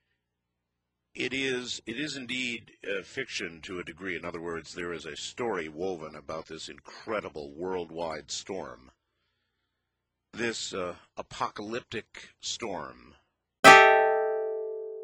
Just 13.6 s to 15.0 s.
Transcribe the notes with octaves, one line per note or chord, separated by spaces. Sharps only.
G4 A4 D#5 E5 G5